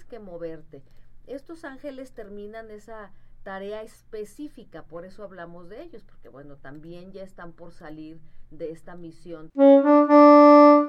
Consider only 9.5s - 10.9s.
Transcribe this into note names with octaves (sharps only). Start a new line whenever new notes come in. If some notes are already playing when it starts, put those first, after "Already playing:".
C#4
D4
D4